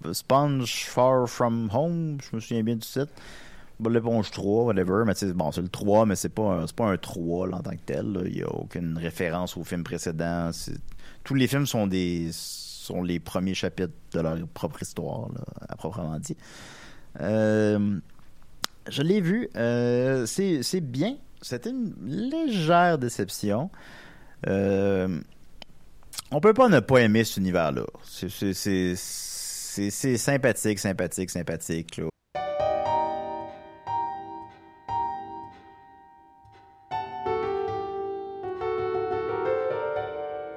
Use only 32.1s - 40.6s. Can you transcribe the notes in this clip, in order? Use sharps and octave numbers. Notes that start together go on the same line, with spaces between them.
D5 F#5
D#5 G5
G5 A#5
G5 A#5
G5 A#5
F#5 A5
F#4 A4
G4
G4
F#4
F#4 A4
F#4
F#4
F#4 A4
G4 A#4
A4 C5
A#4 D5
D5 F#5